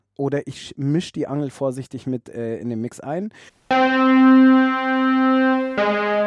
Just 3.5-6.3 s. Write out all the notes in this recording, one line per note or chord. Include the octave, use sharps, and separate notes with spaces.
C4
G#3